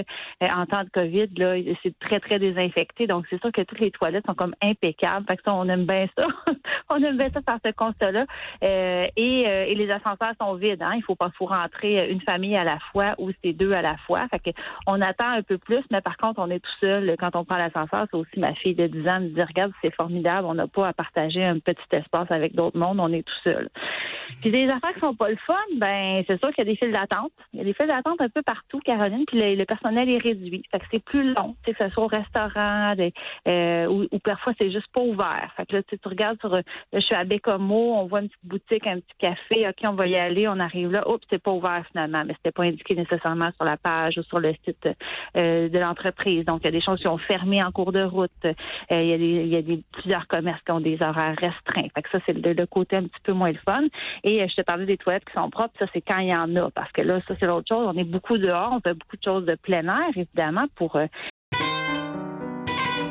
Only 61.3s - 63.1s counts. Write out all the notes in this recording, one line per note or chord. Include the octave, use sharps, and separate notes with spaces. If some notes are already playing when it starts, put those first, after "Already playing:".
B4
D#3 C5
D4
F#3
B3
D#3 B4
C5
B4
D4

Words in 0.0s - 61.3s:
euh, en temps de COVID, là, c'est très, très désinfecté. Donc, c'est sûr que toutes les toilettes sont comme impeccables. Fait que ça, on aime bien ça. on aime bien ça par ce constat-là. Euh, et, euh, et, les ascenseurs sont vides. Hein? Il faut pas faut rentrer une famille à la fois ou c'est deux à la fois. Fait que on attend un peu plus, mais par contre, on est tout seul. Quand on prend l'ascenseur, c'est aussi ma fille de 10 ans me dit, regarde, c'est formidable. On n'a pas à partager un petit espace avec d'autres mondes. On est tout seul. Puis des affaires qui sont pas le fun, ben c'est sûr qu'il y a des files d'attente. Il y a des files d'attente un peu partout, Caroline, puis le, personnel est réduit. Fait que c'est plus long, que ce soit au restaurant euh, ou, parfois c'est juste pas ouvert. Fait que là, tu regardes sur je suis à Bécomo, on voit une petite boutique, un petit café, OK, on va y aller, on arrive là, oups, c'est pas ouvert finalement, mais c'était pas indiqué nécessairement sur la page ou sur le site euh, de l'entreprise. Donc, il y a des choses qui ont fermé en cours de route. Euh, il y a, des, il y a des, plusieurs commerces qui ont des horaires restreints. Fait que ça, c'est le, le côté un petit peu moins le fun. Et euh, je te parlais des toilettes qui sont propres, ça c'est quand il y en a, parce que là, ça c'est l'autre chose. On est beaucoup dehors, on fait beaucoup de choses de plein air, évidemment, pour euh,